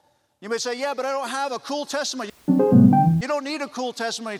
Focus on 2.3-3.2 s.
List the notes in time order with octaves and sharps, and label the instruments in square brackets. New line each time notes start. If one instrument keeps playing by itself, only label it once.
[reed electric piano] F#3 C4 D4
G#4 C5
A2 C3 F#3 G3 A3 B3
D3 D4 G5
F2 E3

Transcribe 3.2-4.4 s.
You don't need a cool testimony.